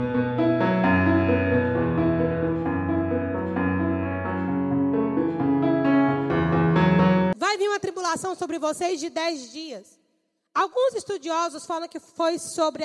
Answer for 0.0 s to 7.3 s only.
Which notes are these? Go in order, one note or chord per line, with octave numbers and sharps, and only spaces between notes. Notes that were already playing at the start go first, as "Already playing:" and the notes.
Already playing: B2 B3
B2
E4
F#3
F#2
E4
B3
B2
E2
E4
B3
E3
F#2
E4
B3
F#3
F#2
E4
C#4
F#3
C#3
C#3
A3
E3
C#3
E4
C#4
C#3
E2
E2
F#3
F#3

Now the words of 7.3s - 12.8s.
vai vir uma tribulação sobre vocês de dez dias. Alguns estudiosos falam que foi sobre